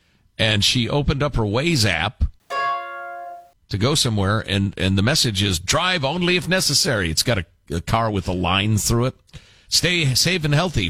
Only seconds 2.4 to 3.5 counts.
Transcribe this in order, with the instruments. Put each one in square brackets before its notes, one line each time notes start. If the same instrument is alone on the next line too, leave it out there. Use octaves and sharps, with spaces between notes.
[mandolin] F4 C#5 F5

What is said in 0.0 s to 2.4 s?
And she opened up her Waze app